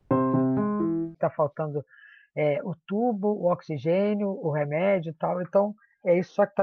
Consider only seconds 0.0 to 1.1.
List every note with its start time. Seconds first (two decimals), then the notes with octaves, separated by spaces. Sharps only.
0.11 C3 C5
0.34 C3
0.57 G#3
0.80 E3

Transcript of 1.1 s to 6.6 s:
está faltando é, o tubo, o oxigênio, o remédio e tal, então é isso só que está